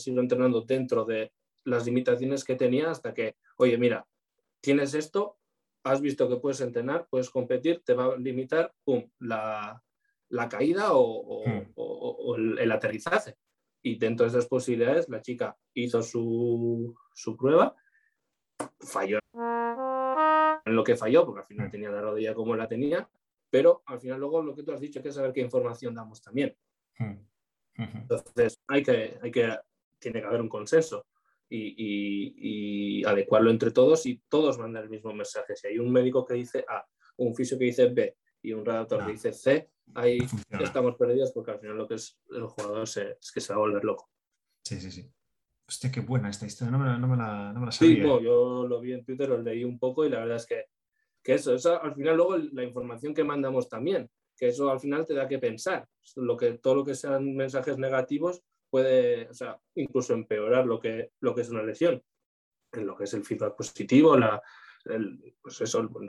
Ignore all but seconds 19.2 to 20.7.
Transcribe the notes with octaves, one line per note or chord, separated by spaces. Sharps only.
A#3
C4
D#4